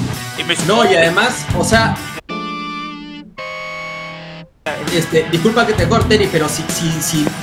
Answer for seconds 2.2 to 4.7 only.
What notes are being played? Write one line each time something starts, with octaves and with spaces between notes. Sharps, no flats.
F3 G#3 A3 D4 D6
E3 C5 D#5 C#6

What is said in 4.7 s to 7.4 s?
este, disculpa que te corte, pero si, si, si,